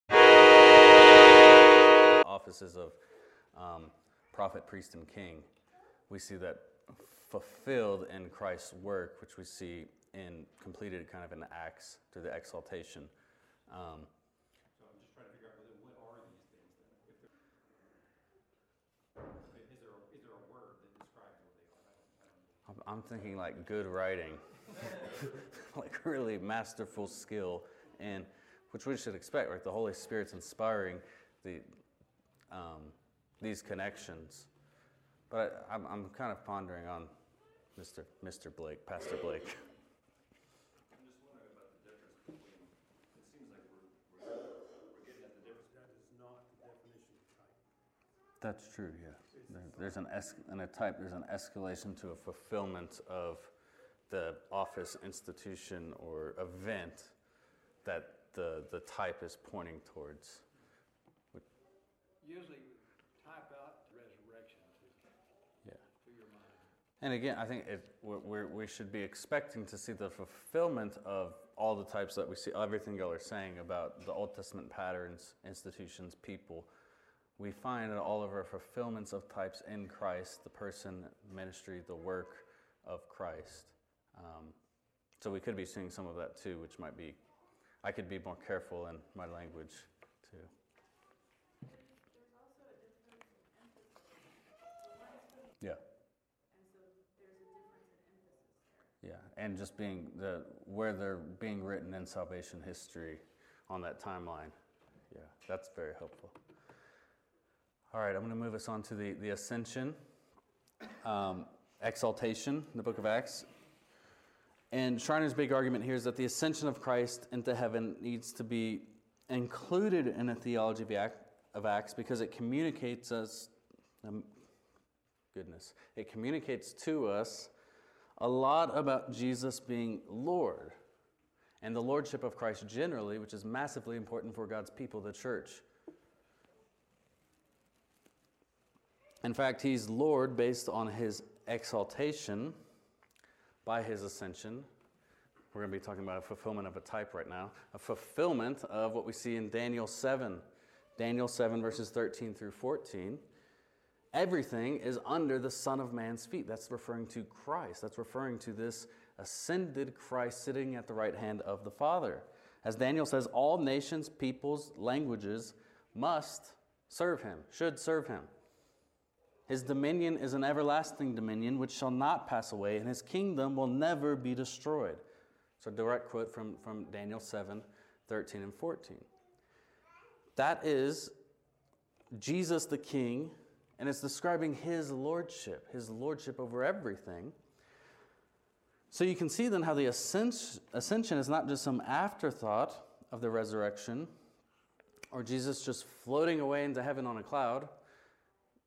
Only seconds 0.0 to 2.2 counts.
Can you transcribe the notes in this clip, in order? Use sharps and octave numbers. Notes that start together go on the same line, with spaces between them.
D#4 F#4 G#4 A#4 B4 D#5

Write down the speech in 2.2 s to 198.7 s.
offices of um, prophet, priest, and king. We see that fulfilled in Christ's work, which we see in completed kind of in the Acts through the exaltation. Um, so I'm just trying to figure out what are these things then? If is, there a, is there a word that describes what they are? I don't, I don't I'm thinking like good writing, like really masterful skill, and which we should expect, right? The Holy Spirit's inspiring the um, these connections. But I, I'm, I'm kind of pondering on Mr. Mr. Blake, Pastor Blake. That's true, yeah. There, there's an es- in a type, there's an escalation to a fulfillment of the office, institution, or event that the, the type is pointing towards. Usually type out resurrection to, Yeah. to your mind. And again, I think it, we should be expecting to see the fulfillment of all the types that we see, everything y'all are saying about the Old Testament patterns, institutions, people we find all of our fulfillments of types in Christ, the person, ministry, the work of Christ. Um, so we could be seeing some of that too, which might be, I could be more careful in my language too. Yeah. Yeah, and just being the where they're being written in salvation history on that timeline. Yeah, that's very helpful. All right, I'm going to move us on to the, the ascension, um, exaltation, the book of Acts. And Schreiner's big argument here is that the ascension of Christ into heaven needs to be included in a theology of Acts because it communicates us, um, goodness, it communicates to us a lot about Jesus being Lord and the lordship of Christ generally, which is massively important for God's people, the church. In fact, he's Lord based on his exaltation by his ascension. We're going to be talking about a fulfillment of a type right now, a fulfillment of what we see in Daniel 7. Daniel 7, verses 13 through 14. Everything is under the Son of Man's feet. That's referring to Christ. That's referring to this ascended Christ sitting at the right hand of the Father. As Daniel says, all nations, peoples, languages must serve him, should serve him. His dominion is an everlasting dominion which shall not pass away, and his kingdom will never be destroyed. So, direct quote from, from Daniel 7 13 and 14. That is Jesus the King, and it's describing his lordship, his lordship over everything. So you can see then how the ascension is not just some afterthought of the resurrection or Jesus just floating away into heaven on a cloud.